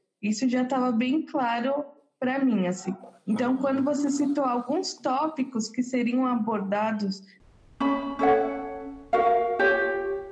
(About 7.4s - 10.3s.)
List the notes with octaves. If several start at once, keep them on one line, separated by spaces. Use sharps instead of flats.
C#4 B5
C#4 A4 C#5 F#5
F#4 A#4 F5
F4 G4 C#5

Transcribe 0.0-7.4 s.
Isso já estava bem claro para mim, assim. Então, quando você citou alguns tópicos que seriam abordados